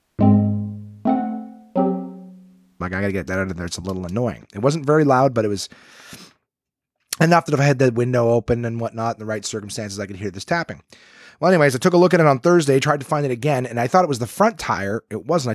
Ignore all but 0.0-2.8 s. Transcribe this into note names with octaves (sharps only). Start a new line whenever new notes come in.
G#2 G#3 C4
A3 C4 F#5
F#3 C4 G4